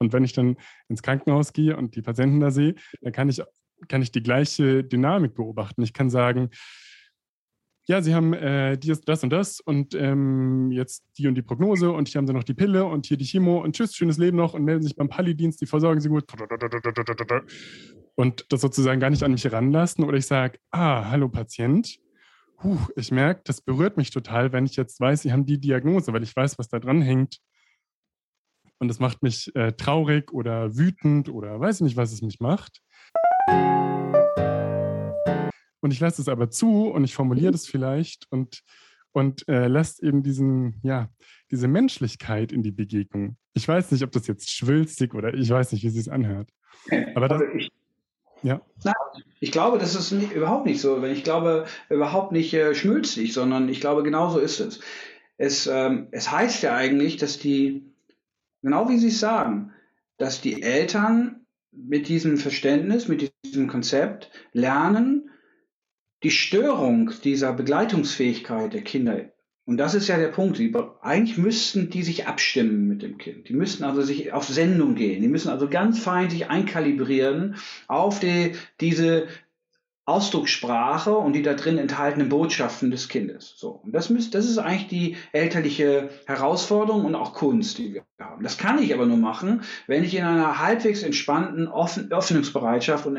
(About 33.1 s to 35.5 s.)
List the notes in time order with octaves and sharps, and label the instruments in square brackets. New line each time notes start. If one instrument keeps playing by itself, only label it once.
[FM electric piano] E5
F5
F#5
G5
[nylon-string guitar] C#3 F3 G#3 C#4 F#4 [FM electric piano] G#5
[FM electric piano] D5
[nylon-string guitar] G#2 D#3 G#3 C4
D3 F3 G#3 C4 D#4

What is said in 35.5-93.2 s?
und ich lasse es aber zu und ich formuliere das vielleicht und, und äh, lässt eben diesen, ja, diese Menschlichkeit in die Begegnung. Ich weiß nicht, ob das jetzt schwülstig oder ich weiß nicht, wie sie es anhört. Aber das, also ich, ja. Nein, ich glaube, das ist nicht, überhaupt nicht so. Ich glaube überhaupt nicht äh, schmülzig, sondern ich glaube, genau so ist es. Es, ähm, es heißt ja eigentlich, dass die, genau wie Sie es sagen, dass die Eltern mit diesem Verständnis, mit diesem Konzept lernen, die Störung dieser Begleitungsfähigkeit der Kinder und das ist ja der Punkt. Die, eigentlich müssten die sich abstimmen mit dem Kind. Die müssten also sich auf Sendung gehen. Die müssen also ganz fein sich einkalibrieren auf die, diese Ausdruckssprache und die da drin enthaltenen Botschaften des Kindes. So. Und das müsst, das ist eigentlich die elterliche Herausforderung und auch Kunst, die wir haben. Das kann ich aber nur machen, wenn ich in einer halbwegs entspannten Offen Öffnungsbereitschaft und